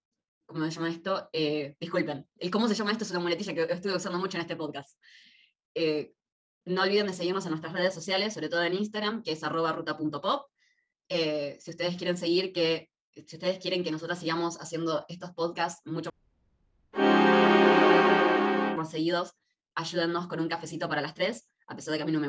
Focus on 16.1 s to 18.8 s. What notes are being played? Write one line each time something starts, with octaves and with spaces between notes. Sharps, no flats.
F3 G#3 C#4 D#4 F#4 G4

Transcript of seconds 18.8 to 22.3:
más seguidos, ayúdennos con un cafecito para las tres, a pesar de que a mí no me